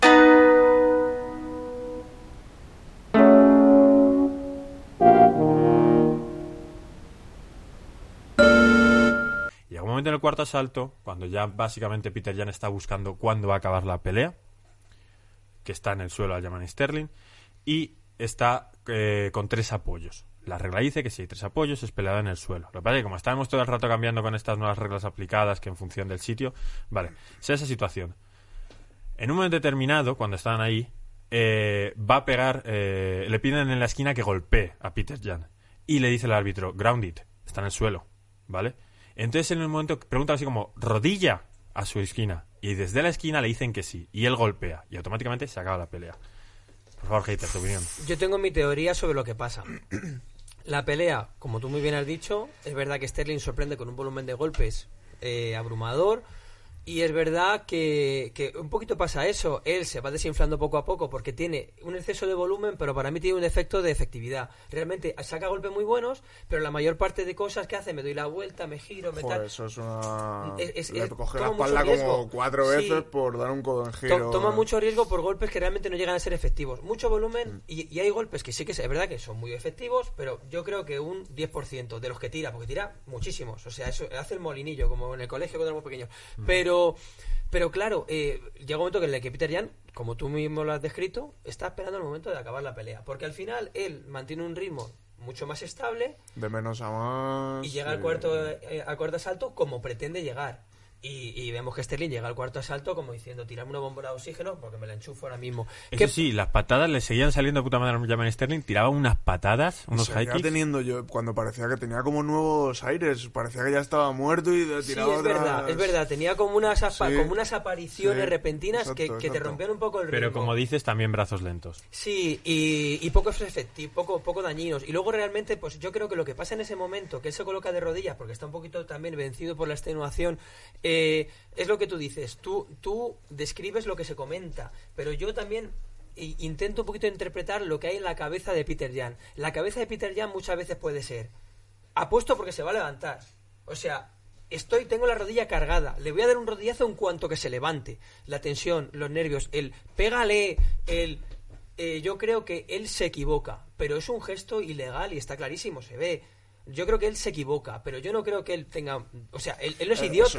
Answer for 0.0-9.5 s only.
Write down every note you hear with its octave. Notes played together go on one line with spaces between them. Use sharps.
B3 D#4 B4
F#3 G#3 A3 C#4
A#1 B2 F4 G4 F5
A#2 D#3
C#2 A#3 A4 D5 F6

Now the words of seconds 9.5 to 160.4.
Y llega un momento en el cuarto asalto, cuando ya básicamente Peter Jan está buscando cuándo va a acabar la pelea, que está en el suelo Aljamain Sterling, y está eh, con tres apoyos. La regla dice que si hay tres apoyos es peleado en el suelo. Lo que pasa es que como estábamos todo el rato cambiando con estas nuevas reglas aplicadas que en función del sitio, vale, sea esa situación. En un momento determinado, cuando están ahí, eh, va a pegar, eh, le piden en la esquina que golpee a Peter Jan. Y le dice el árbitro, ground it, está en el suelo, ¿vale? Entonces en un momento pregunta así como, rodilla a su esquina. Y desde la esquina le dicen que sí. Y él golpea. Y automáticamente se acaba la pelea. Por favor, hater, tu opinión. Yo tengo mi teoría sobre lo que pasa. La pelea, como tú muy bien has dicho, es verdad que Sterling sorprende con un volumen de golpes eh, abrumador. Y es verdad que, que un poquito pasa eso. Él se va desinflando poco a poco porque tiene un exceso de volumen, pero para mí tiene un efecto de efectividad. Realmente saca golpes muy buenos, pero la mayor parte de cosas que hace, me doy la vuelta, me giro, me Joder, tal. eso es una... Es- es- Le coge la espalda como cuatro Sí. veces por dar un To- giro. toma mucho riesgo por golpes que realmente no llegan a ser efectivos. Mucho volumen y, y hay golpes que sí que es es verdad que son muy efectivos, pero yo creo que un 10% de los que tira, porque tira muchísimos. O sea, eso hace el molinillo, como en el colegio cuando éramos pequeños. Pero, pero claro, eh, llega un momento en el que Peter Jan, como tú mismo lo has descrito, está esperando el momento de acabar la pelea. Porque al final él mantiene un ritmo mucho más estable De menos a más. y llega al cuarto, eh, al cuarto asalto como pretende llegar. Y, y vemos que Sterling llega al cuarto asalto como diciendo, tirame una bombona de oxígeno porque me la enchufo ahora mismo. Eso ¿Qué- sí, las patadas le seguían saliendo de puta madre a Jaman Sterling, tiraba unas patadas, unos high kicks. teniendo yo, cuando parecía que tenía como nuevos aires, parecía que ya estaba muerto y de- Sí, tiraba es verdad, es verdad. Tenía como unas, apa- Sí, como unas apariciones sí, repentinas que, exacto, que te exacto. rompían un poco el ritmo. Pero como dices, también brazos lentos. Sí, y, y pocos efectivos, poco, poco dañinos. Y luego realmente, pues yo creo que lo que pasa en ese momento, que él se coloca de rodillas, porque está un poquito también vencido por la extenuación, eh, es lo que tú dices. Tú, tú describes lo que se comenta, pero yo también i- intento un poquito interpretar lo que hay en la cabeza de Peter Jan. La cabeza de Peter Jan muchas veces puede ser, apuesto porque se va a levantar. O sea, estoy, tengo la rodilla cargada, le voy a dar un rodillazo en cuanto que se levante. La tensión, los nervios, el pégale, el... eh, yo creo que él se equivoca, pero es un gesto ilegal y está clarísimo, se ve. Yo creo que él se equivoca, pero yo no creo que él tenga... O sea, él, él no es Eh, idiota.